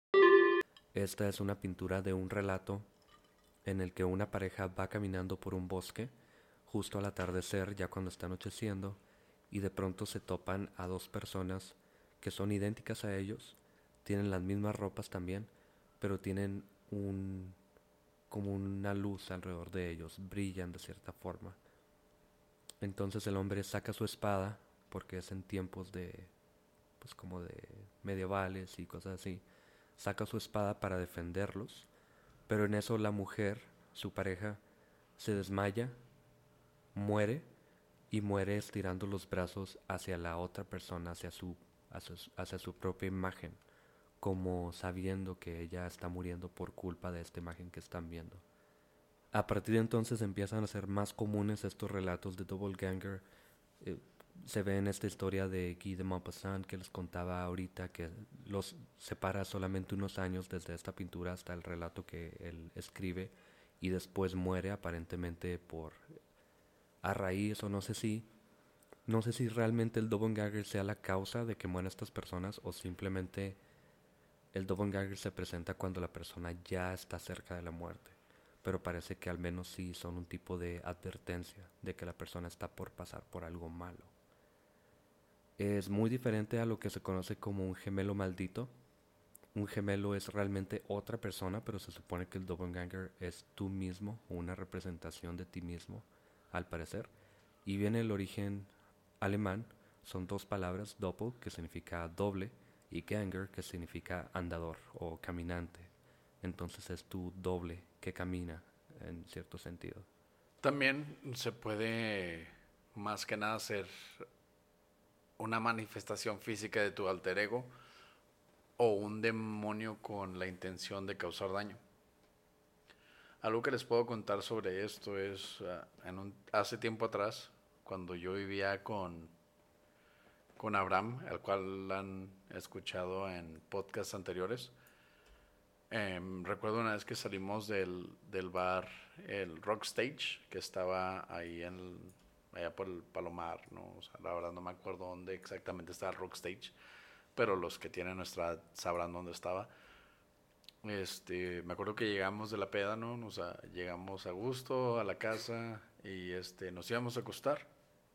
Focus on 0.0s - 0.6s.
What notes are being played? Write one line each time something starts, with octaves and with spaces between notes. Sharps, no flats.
G4
F4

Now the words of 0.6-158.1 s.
Esta es una pintura de un relato en el que una pareja va caminando por un bosque justo al atardecer, ya cuando está anocheciendo, y de pronto se topan a dos personas que son idénticas a ellos, tienen las mismas ropas también, pero tienen un como una luz alrededor de ellos, brillan de cierta forma. Entonces el hombre saca su espada, porque es en tiempos de pues como de medievales y cosas así, saca su espada para defenderlos, pero en eso la mujer, su pareja, se desmaya, muere y muere estirando los brazos hacia la otra persona, hacia su, hacia, su propia imagen, como sabiendo que ella está muriendo por culpa de esta imagen que están viendo. A partir de entonces empiezan a ser más comunes estos relatos de Double. Eh, se ve en esta historia de Guy de Maupassant que les contaba ahorita que los separa solamente unos años desde esta pintura hasta el relato que él escribe y después muere aparentemente por a raíz o no sé si, no sé si realmente el Gagger sea la causa de que mueran estas personas o simplemente El doppelganger se presenta cuando la persona ya está cerca de la muerte, pero parece que al menos sí son un tipo de advertencia de que la persona está por pasar por algo malo. Es muy diferente a lo que se conoce como un gemelo maldito. Un gemelo es realmente otra persona, pero se supone que el doppelganger es tú mismo, una representación de ti mismo, al parecer. Y viene el origen alemán, son dos palabras, doppel, que significa doble, y ganger, que significa andador o caminante. Entonces es tu doble que camina en cierto sentido. También se puede más que nada ser una manifestación física de tu alter ego o un demonio con la intención de causar daño. Algo que les puedo contar sobre esto es, ah, hace tiempo atrás, cuando yo vivía con con Abraham, el cual han escuchado en podcasts anteriores. Em, recuerdo una vez que salimos del, del, bar, el Rock Stage, que estaba ahí en, allá por el Palomar, ¿no? O sea, la verdad no me acuerdo dónde exactamente está el Rock Stage, pero los que tienen nuestra edad sabrán dónde estaba. Este, me acuerdo que llegamos de la peda, ¿no? O sea, llegamos a gusto a la casa y este, nos íbamos a acostar